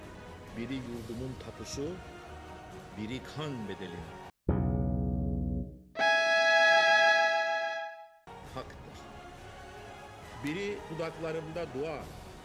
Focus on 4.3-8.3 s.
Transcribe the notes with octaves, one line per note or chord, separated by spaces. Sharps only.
B1 E2 C#3
E5 G#5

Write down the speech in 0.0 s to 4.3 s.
Biri yurdumun tapusu, biri kan bedelim